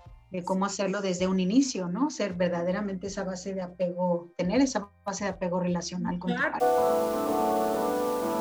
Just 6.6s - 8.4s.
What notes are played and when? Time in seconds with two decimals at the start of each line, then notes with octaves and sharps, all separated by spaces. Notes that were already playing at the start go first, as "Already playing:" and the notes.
Already playing: E3 C4 D4 F#4
6.77 A2 G3 E4
6.90 D4
7.02 D4
7.13 C4
7.25 F#2 F#3 A3 D4
7.49 D4
7.73 B2 G3 D4
8.22 A2 G3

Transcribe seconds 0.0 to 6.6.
de cómo hacerlo desde un inicio, ¿no? Ser verdaderamente esa base de apego, tener esa base de apego relacional con tu pareja.